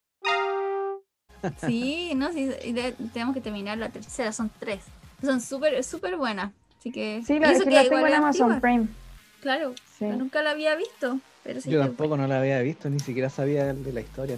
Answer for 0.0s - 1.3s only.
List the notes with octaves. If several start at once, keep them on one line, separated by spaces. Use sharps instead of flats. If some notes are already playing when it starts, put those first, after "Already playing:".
G4 F5 A#5 D#6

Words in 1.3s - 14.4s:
Sí, no, sí, y de- tenemos que terminar la tercera, son tres. Son súper, súper buenas. Así que. Sí, la, eso sí que la igual tengo en Amazon antigua, Prime. Claro, Sí. nunca la había visto. Pero sí Yo tampoco no la había visto, ni siquiera sabía de la historia.